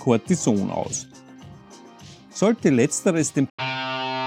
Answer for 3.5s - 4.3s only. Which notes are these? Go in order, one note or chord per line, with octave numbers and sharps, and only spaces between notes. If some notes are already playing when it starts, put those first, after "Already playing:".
C3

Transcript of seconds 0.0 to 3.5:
Cortison aus. Sollte letzteres dem